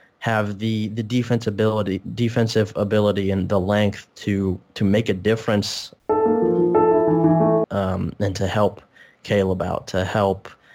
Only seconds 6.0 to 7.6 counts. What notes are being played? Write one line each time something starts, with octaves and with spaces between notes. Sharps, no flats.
A4
A#3
F3
F3
A4
E4
E3
E3
A3